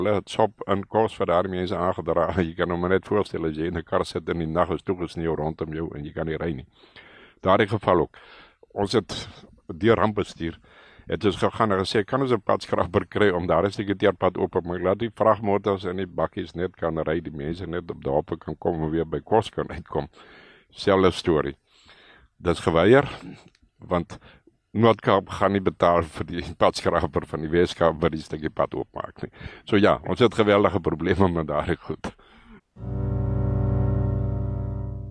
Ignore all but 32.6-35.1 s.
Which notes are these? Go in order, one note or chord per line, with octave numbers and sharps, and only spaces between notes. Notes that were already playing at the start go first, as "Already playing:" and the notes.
B1 G2